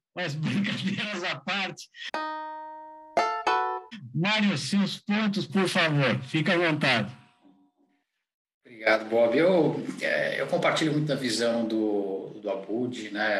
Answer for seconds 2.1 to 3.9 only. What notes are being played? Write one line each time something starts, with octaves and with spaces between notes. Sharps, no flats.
D#4
A4 F5
F#4 A4 B4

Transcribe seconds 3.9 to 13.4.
Mário, seus pontos, por favor. Fica à vontade. Obrigado, Bob. Eu, é, eu compartilho muito da visão do, do Abud, né?